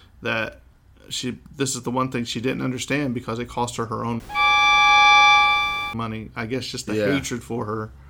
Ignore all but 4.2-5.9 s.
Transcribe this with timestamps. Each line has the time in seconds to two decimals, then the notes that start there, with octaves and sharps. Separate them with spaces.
4.33 G#5 D6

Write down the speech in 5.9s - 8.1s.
money. I guess just the Yeah. hatred for her